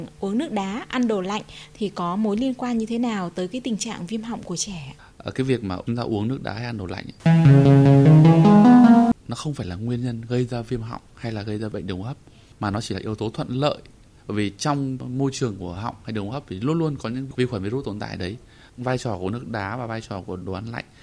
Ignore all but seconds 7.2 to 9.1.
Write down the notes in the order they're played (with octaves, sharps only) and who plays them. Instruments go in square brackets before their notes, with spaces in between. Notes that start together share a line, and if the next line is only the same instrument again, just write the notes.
[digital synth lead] E3
C#3
C#3
C#3
D#3
E3
G#3
B3
A#3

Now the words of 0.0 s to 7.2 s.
uống nước đá, ăn đồ lạnh thì có mối liên quan như thế nào tới cái tình trạng viêm họng của trẻ? Ở cái việc mà chúng ta uống nước đá hay ăn đồ lạnh